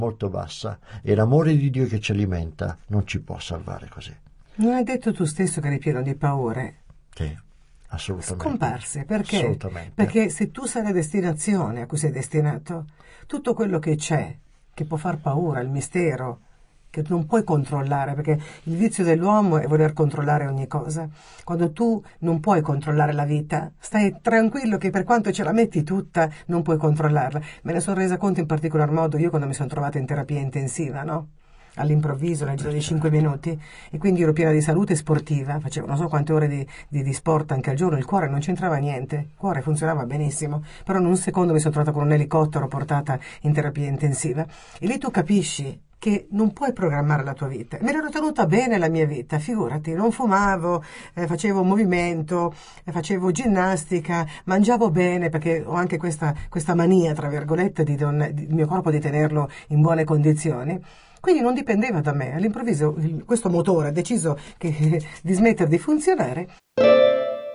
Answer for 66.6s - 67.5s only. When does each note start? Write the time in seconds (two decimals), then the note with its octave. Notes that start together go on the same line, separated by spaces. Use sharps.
66.77 C5
66.80 E5
66.83 D5